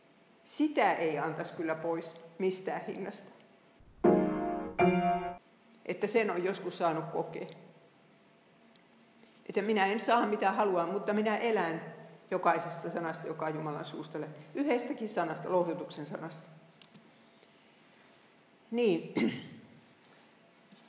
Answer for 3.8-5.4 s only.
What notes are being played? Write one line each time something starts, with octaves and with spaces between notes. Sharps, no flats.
D#3 F#3 G#3 A#3 F4
F3 F#3 F5 D7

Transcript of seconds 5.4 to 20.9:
Että sen on joskus saanut kokea. Että minä en saa mitä haluan, mutta minä elän jokaisesta sanasta, joka Jumalan suusta. Yhdestäkin sanasta, lohdutuksen sanasta. Niin.